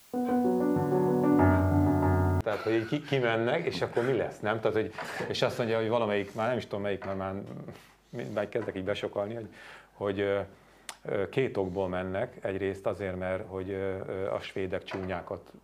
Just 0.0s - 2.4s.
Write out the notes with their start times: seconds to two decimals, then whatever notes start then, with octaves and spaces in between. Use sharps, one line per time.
0.13 B3
0.29 B3
0.44 F#3
0.60 D4
0.76 D3
0.92 F#3
1.08 B3
1.23 D4
1.39 F#2
1.55 F#2
1.71 D3
1.86 F#2
2.02 F#2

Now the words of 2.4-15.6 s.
Tehát, hogy ki, kimennek, és akkor mi lesz, nem? Tehát, hogy, és azt mondja, hogy valamelyik, már nem is tudom melyik, mert már, már kezdek így besokalni, hogy, hogy két okból mennek. Egyrészt azért, mert hogy a svédek csúnyákat